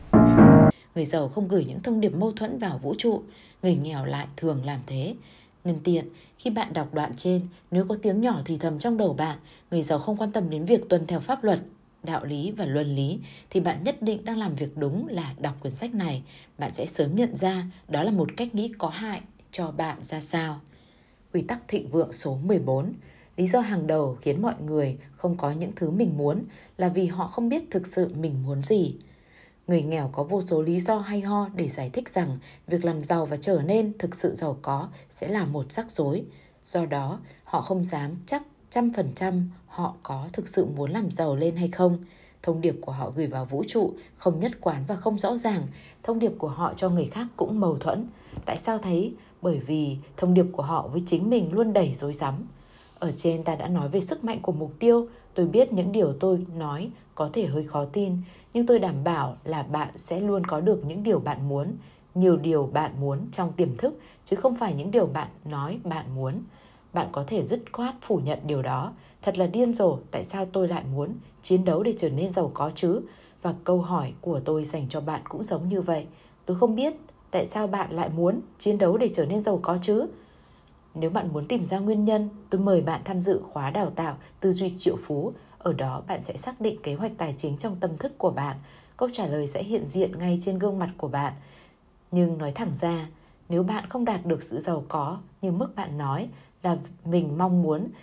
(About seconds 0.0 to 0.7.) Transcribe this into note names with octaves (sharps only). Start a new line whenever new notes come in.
A#1
G#2 D#3 A#3 C#4